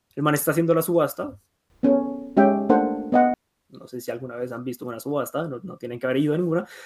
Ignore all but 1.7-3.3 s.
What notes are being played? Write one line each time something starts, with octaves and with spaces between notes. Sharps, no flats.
B3 C#4 A4
G#3 C#4 G4 E5 G5
A3 A#3 D4 A4 C5 F#5
B3 D#5 F#5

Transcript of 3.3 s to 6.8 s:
No sé si alguna vez han visto una subasta, no, no tienen que haber ido a ninguna,